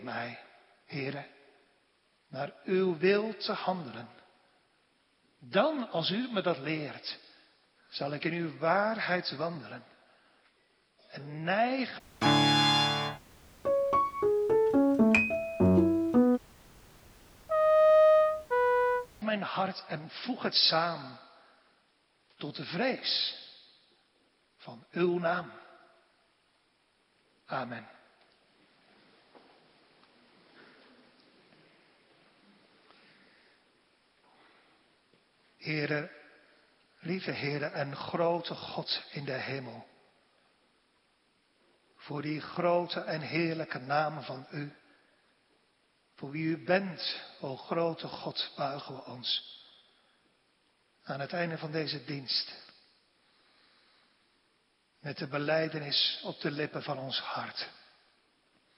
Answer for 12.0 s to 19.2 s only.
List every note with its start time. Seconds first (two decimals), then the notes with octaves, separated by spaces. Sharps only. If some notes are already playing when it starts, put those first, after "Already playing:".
12.22 A2 D3 F5 G#5
13.65 C#5
13.93 C#6
14.22 G#4
14.50 A4
14.73 C#4
14.99 A3
15.15 D#7
15.30 E5
15.60 F#2
15.77 E4
16.14 B3
17.51 D#5
18.52 B4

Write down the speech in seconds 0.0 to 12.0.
mij, Heere, naar uw wil te handelen. Dan, als u me dat leert, zal ik in uw waarheid wandelen. En neig